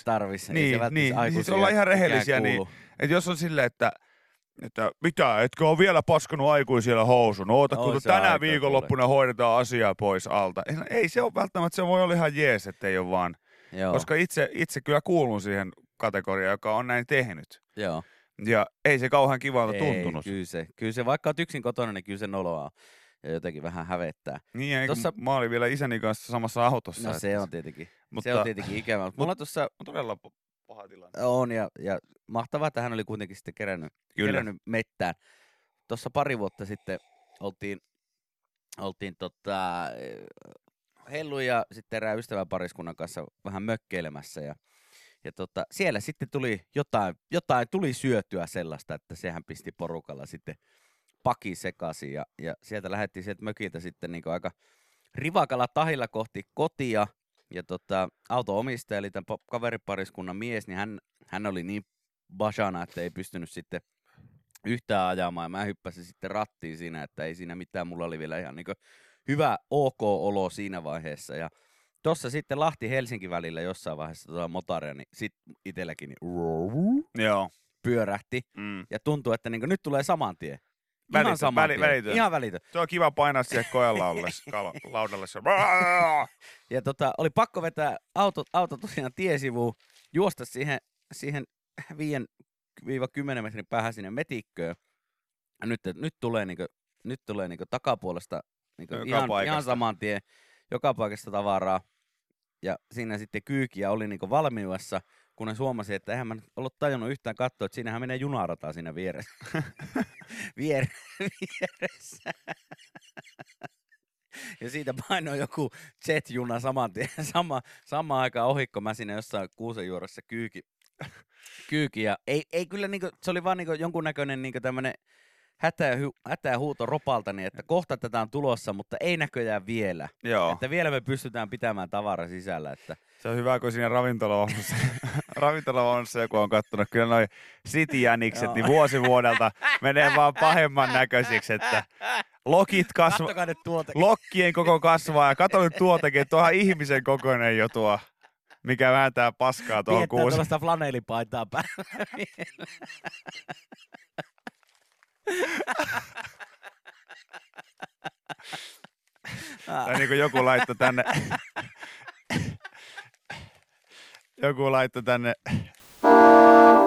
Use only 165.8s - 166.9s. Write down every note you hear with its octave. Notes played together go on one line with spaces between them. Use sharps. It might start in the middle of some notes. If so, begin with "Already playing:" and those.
A#3 D4 E4 G4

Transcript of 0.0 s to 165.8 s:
tarvis. ei Niin, se välttis niin, niin siis ollaan ihan rehellisiä, niin. Että jos on silleen, että, että mitä, etkö ole vielä paskanut aikuisilla housun? Oota, On kun tänä viikonloppuna hoidetaan asiaa pois alta. Ei- Ei se ole välttämättä, se voi olla ihan jees, että ei ole vaan. Joo, Koska itse, itse kyllä kuulun siihen kategoriaan, joka on näin tehnyt. joo. Ja ei se kauhean kivalta Ei, tuntunut. Kyllä se, kyllä se, vaikka olet yksin kotona, niin kyllä se noloa ja jotenkin vähän hävettää. Niin, eikä, Tossa- mä olin vielä isäni kanssa samassa autossa. No että se on tietenkin, mutta, se on tietenkin ikävä. Mutta mulla tuossa on todella paha tilanne. on ja, ja mahtavaa, että hän oli kuitenkin sitten kerännyt, Kyllä. kerännyt mettään. Tuossa pari vuotta sitten oltiin, oltiin tota, Hellu ja sitten erään ystäväpariskunnan kanssa vähän mökkeilemässä ja, ja tota, siellä sitten tuli jotain, jotain tuli syötyä sellaista, että sehän pisti porukalla sitten paki sekaisin ja, ja sieltä lähdettiin sieltä mökiltä sitten niin aika rivakalla tahilla kohti kotia ja tota, auto-omistaja, eli tämän pa- kaveripariskunnan mies, niin hän, hän oli niin basana, että ei pystynyt sitten yhtään ajamaan. Ja mä hyppäsin sitten rattiin siinä, että ei siinä mitään. Mulla oli vielä ihan niin hyvä ok-olo siinä vaiheessa. Ja tuossa sitten Lahti-Helsinki välillä jossain vaiheessa tuota motaria, niin sitten itselläkin niin Joo. pyörähti. Mm. Ja tuntuu, että niin nyt tulee saman tien. Välitön, Ihan saman väli- tien. välitön. Ihan välitön. Se on kiva painaa siihen koelaudalle, laudalle. Se. Ja tota, oli pakko vetää auto, auto tosiaan tiesivuun, juosta siihen, siihen 5-10 metrin päähän sinne metikköön. Ja nyt, nyt tulee, niinku, nyt tulee niinku takapuolesta niinku Joka ihan, paikasta. ihan saman tien joka paikasta tavaraa. Ja siinä sitten kyykiä oli niinku valmiudessa, kunnes huomasin, että eihän mä ollut tajunnut yhtään katsoa, että siinähän menee junarata siinä vieressä. Vier, vieressä. Ja siitä painoi joku jet-juna saman tien, sama, samaan aikaan ohikko mä siinä jossain kuusen juuressa kyyki, kyyki ja ei, ei kyllä niinku, se oli vaan niinku jonkunnäköinen niinku tämmönen hätä, hätä huuto ropaltani, että kohta tätä on tulossa, mutta ei näköjään vielä. Joo. Että vielä me pystytään pitämään tavara sisällä, että Se on hyvä, kun siinä ravintolaohjelmassa, ravintolaohjelmassa joku on kattonut kyllä noin City-jänikset, niin vuosi vuodelta menee vaan pahemman näköisiksi, että lokit kasva, kattokaa nyt tuota. lokkien koko kasvaa ja kato nyt tuotakin, että tuohan ihmisen kokoinen jo tuo, mikä vääntää paskaa tuohon Viettää kuusen. tuollaista flanelipaitaa päällä. Tai niin kuin joku laittoi tänne, joku laittoi tänne